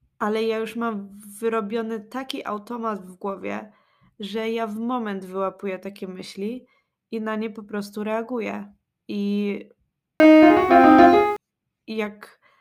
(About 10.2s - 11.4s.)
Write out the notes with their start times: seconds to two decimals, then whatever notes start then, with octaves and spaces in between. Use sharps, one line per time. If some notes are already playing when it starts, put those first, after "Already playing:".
Already playing: D#4
10.42 F4
10.49 G#4
10.57 F#4
10.70 C4 F4
10.84 D#4
10.98 F4
11.13 G#4